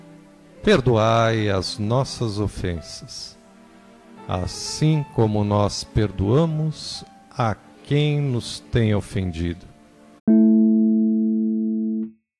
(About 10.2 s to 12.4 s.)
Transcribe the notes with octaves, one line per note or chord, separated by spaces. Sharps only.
A3 E4